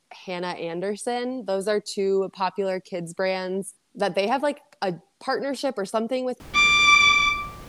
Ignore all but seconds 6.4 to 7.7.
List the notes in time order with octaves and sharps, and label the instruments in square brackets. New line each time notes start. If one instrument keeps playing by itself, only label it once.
[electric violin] D6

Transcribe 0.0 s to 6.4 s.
Hanna Andersson. Those are two popular kids brands that they have like a partnership or something with